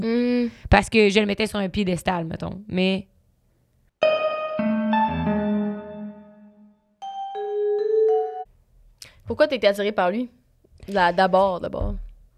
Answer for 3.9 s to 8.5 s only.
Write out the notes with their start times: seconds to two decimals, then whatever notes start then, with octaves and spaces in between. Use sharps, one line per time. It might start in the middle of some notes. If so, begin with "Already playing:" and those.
4.03 D#5
4.59 A3
4.93 A5
5.08 E2
5.27 G#3
7.02 G5
7.35 G#4
7.79 A4
8.09 F#5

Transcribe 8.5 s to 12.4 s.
Pourquoi été attirée par lui? D'abord, d'abord.